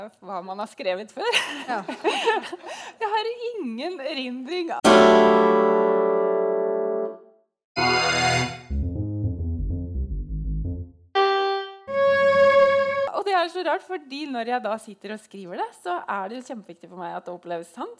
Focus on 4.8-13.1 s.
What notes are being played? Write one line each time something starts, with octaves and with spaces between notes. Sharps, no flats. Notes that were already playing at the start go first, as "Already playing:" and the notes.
F#3 G3 A3 D4 E4 F4
E2 B2 F5 F#5 C7 D#7
C#2
F2
G#2
F2
E2
G1
F2
C2
G1
G#1
G#1
F2
G4
C#5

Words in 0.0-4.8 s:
hva man har skrevet før. Ja. jeg har ingen erindring.